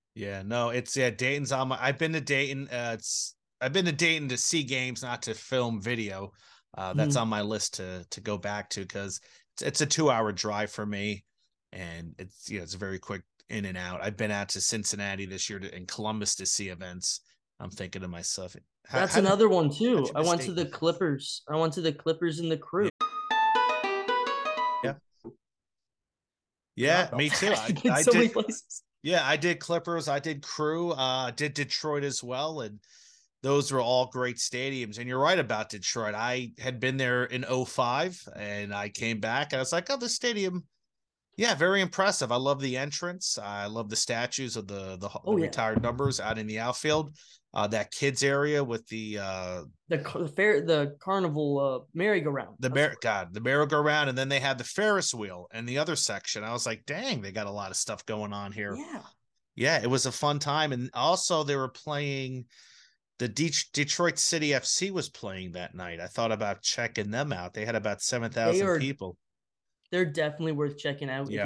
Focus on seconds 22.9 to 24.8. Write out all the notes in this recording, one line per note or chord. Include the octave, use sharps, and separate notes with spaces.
D#6
A5
B4
D#5
G4
B4
C#5
D#5
B5